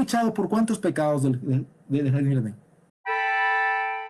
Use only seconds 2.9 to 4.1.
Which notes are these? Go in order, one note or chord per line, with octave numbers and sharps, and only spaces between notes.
A4 G5 A5 B5